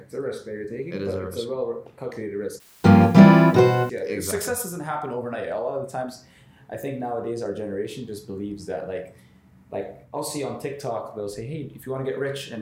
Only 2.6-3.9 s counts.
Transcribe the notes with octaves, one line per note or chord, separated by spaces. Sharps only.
G2 F3 A#3 C#4
E3 G3 C4 E4 F4 D5
B2 F#4 C5